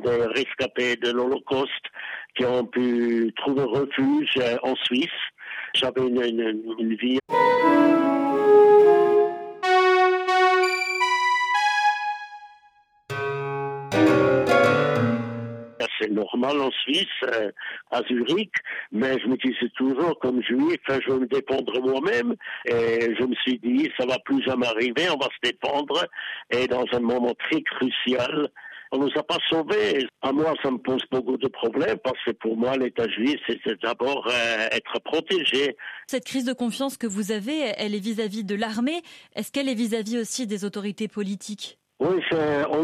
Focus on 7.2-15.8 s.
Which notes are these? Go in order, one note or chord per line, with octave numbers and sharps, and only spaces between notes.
A#4 B4
D4 E4
C#4
G#4
F4 G#4
F#4
F#4
D7
B5
G#5
C#3
G3 B3 D#4
F2 C3 C#4
B3 F4 C#5
D3 B3
A#2